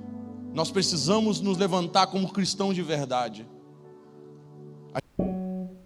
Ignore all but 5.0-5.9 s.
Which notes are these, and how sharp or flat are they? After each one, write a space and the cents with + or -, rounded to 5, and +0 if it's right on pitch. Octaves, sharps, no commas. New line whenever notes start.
F#3 +10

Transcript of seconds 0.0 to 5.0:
Nós precisamos nos levantar como cristãos de verdade. A